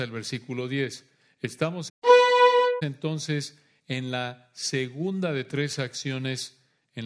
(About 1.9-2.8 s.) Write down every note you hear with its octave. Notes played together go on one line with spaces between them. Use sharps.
B4